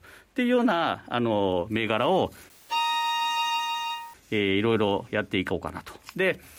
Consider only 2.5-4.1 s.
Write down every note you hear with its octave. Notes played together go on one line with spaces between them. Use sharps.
A#5 D#6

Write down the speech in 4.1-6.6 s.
えー、いろいろやっていこうかなと。で、